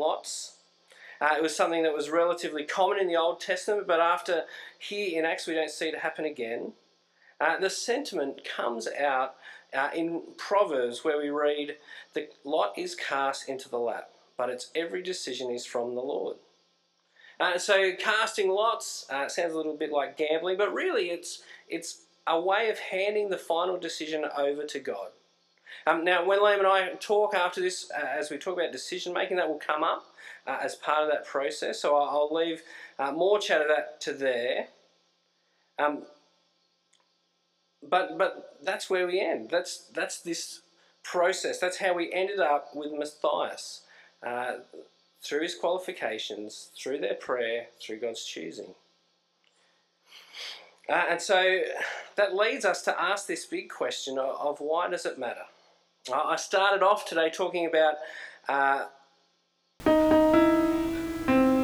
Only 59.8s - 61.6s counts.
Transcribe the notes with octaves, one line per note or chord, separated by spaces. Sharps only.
D#4
D#4
E4
C4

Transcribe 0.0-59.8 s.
lots? Uh, it was something that was relatively common in the Old Testament, but after here in Acts we don't see it happen again. Uh, the sentiment comes out uh, in Proverbs where we read, The lot is cast into the lap, but its every decision is from the Lord. Uh, so casting lots uh, sounds a little bit like gambling, but really it's it's a way of handing the final decision over to God. Um, now, when Liam and I talk after this, uh, as we talk about decision making, that will come up uh, as part of that process. So I'll, I'll leave uh, more chat of that to there. Um, but but that's where we end. That's that's this process. That's how we ended up with Matthias uh, through his qualifications, through their prayer, through God's choosing. Uh, and so that leads us to ask this big question of, of why does it matter? I started off today talking about uh,